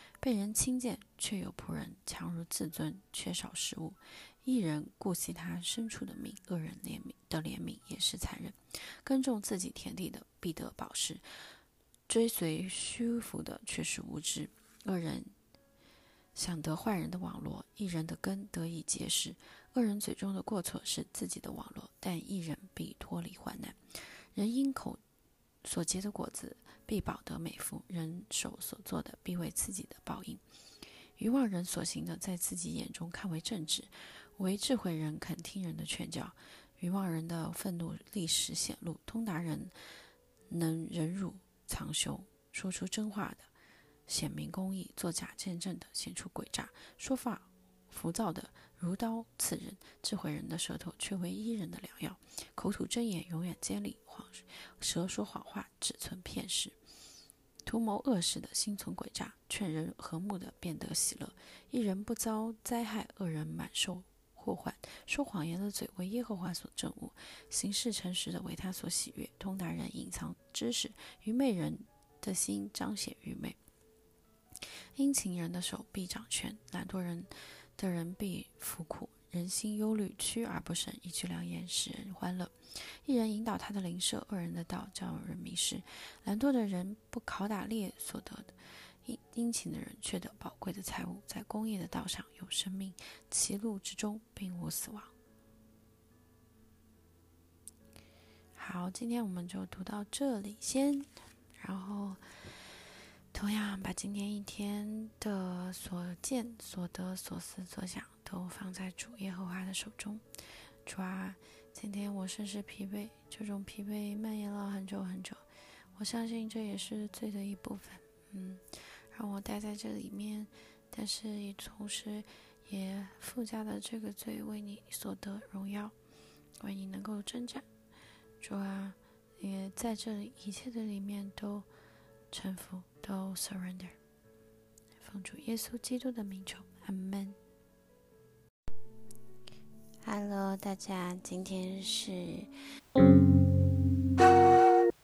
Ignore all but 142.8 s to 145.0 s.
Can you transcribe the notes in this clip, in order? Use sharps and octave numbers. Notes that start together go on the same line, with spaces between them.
F#2 C#3 C4
F4 A#4 F#5